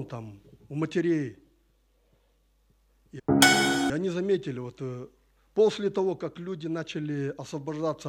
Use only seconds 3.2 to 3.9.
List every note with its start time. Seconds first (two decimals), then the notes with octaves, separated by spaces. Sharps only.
3.28 C#2
3.42 F#5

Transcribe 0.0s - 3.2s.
там, у матерей. И